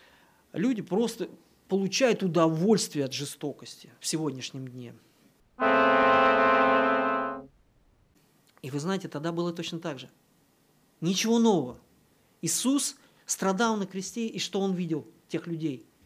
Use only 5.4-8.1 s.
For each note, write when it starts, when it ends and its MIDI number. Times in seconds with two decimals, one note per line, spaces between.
5.61 7.40 49
5.61 7.40 57
5.61 7.40 59
5.61 7.40 60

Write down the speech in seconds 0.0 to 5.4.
Люди просто получает удовольствие от жестокости в сегодняшнем дне.